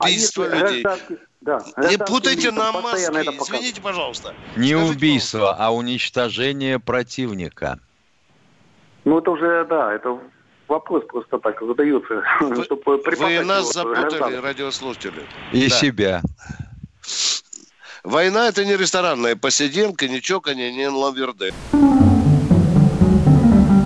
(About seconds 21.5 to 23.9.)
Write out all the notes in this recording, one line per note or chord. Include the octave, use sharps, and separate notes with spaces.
D4
C#4
C4
F#2 A3 B3
D3
F#2 E3 F#3
D3 F3 G3
D#2 F#3 G#3
D3 C4
B3
A#3
C#2 G3 A3
G3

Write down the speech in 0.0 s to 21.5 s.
Убийства а людей. Да, не путайте нам мозги. Извините, пожалуйста. Не Скажите, убийство, пожалуйста. а уничтожение противника. Ну, это уже, да, это вопрос просто так задается. Вы, чтобы вы нас запутали, радиослушатели. И да. себя. Война– это не ресторанная посиделка, не чоканье, не лаверде.